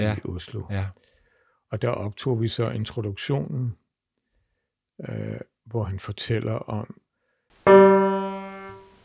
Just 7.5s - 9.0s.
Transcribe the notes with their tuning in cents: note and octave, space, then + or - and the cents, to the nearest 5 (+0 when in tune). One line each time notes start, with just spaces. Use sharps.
G3 -20 D5 +10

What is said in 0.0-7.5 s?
Ja. i Oslo. Ja. Og der optog vi så introduktionen, øh, hvor han fortæller om